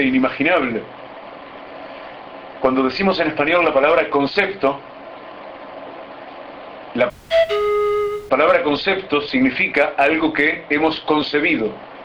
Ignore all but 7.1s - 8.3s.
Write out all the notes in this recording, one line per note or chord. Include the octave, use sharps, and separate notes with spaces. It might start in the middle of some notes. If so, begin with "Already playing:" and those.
E5
G#4